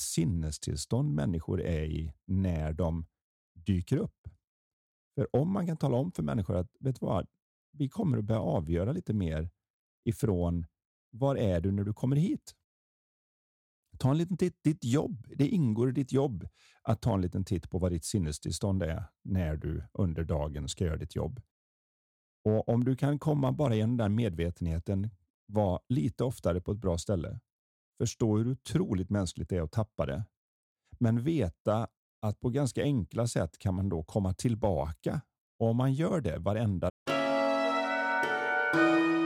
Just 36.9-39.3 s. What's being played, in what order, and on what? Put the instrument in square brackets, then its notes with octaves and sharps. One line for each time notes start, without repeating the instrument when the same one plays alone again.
[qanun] A#3 C#4 [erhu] E5
[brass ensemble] A#4 D5 F#5
[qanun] A4
[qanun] E3 [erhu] D#5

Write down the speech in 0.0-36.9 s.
sinnestillstånd människor är i när de dyker upp. För om man kan tala om för människor att vet du vad, vi kommer att börja avgöra lite mer ifrån var är du när du kommer hit? Ta en liten titt. Ditt jobb, det ingår i ditt jobb att ta en liten titt på vad ditt sinnestillstånd är när du under dagen ska göra ditt jobb. Och Om du kan komma bara genom den medvetenheten, vara lite oftare på ett bra ställe, förstå hur otroligt mänskligt det är att tappa det, men veta att på ganska enkla sätt kan man då komma tillbaka. Och om man gör det varenda